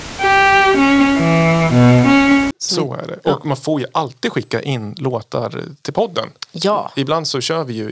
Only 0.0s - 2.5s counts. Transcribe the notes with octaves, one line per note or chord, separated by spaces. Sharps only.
G4
C#4
E3
B2
C#4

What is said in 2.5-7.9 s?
Så är det. Ja. Och man får ju alltid skicka in låtar till podden. Ja, Ibland så kör vi ju